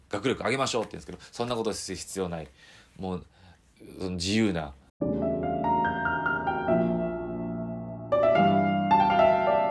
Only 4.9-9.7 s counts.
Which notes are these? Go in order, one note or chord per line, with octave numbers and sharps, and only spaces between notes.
E1 D2 C#3 G3 D5
E5
F5
A#5
G6
F6
F6
G5
A#1 A#2 F3 E5
D5
E5
G2 E3 G3 F5
A5
G5
F5
E5
D5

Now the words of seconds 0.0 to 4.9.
学力上げましょうって言うんですけど、そんなことする必要ない。もう、その自由な、